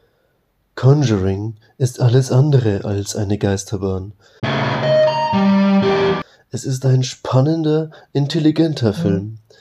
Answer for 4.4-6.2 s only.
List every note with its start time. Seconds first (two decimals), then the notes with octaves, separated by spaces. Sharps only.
4.43 C#3 A3
4.83 D#5
5.08 A#5
5.33 G3
5.82 E2 G4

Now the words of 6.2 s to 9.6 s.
Es ist ein spannender, intelligenter Film,